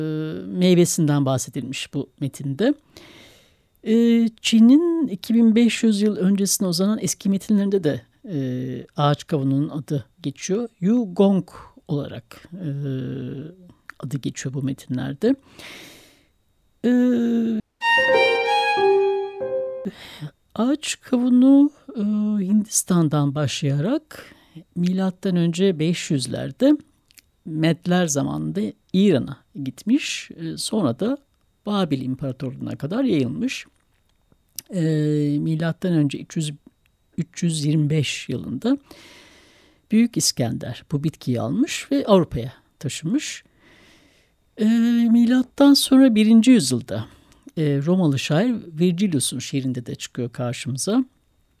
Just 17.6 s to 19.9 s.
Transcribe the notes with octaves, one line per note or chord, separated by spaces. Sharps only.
A#5
C5
C5
A#4 G5
G#5
G4
C5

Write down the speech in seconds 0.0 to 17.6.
meyvesinden bahsedilmiş bu metinde. E, Çin'in 2500 yıl öncesine uzanan eski metinlerinde de e, ağaç kavunun adı geçiyor. Yu Gong olarak e, adı geçiyor bu metinlerde. E,